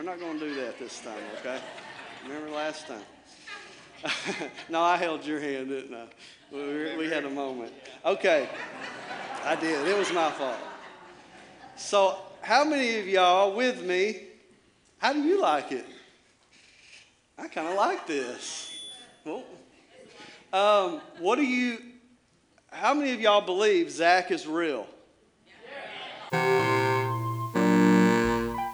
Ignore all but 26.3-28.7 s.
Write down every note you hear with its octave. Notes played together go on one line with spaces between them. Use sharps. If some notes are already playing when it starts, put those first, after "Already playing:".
C3 E3 G4 F#5
A#2 E4 C6
A#2 F#3 D4
G#1
G5 B5